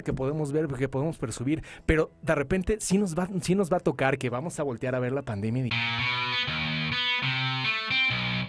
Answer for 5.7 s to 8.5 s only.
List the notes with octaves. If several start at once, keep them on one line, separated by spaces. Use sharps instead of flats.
A#2
B2
B3
D#2
B3
C3
A3
C4
B1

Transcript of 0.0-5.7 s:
que podemos ver, que podemos percibir, pero de repente sí nos va, sí nos va a tocar que vamos a voltear a ver la pandemia y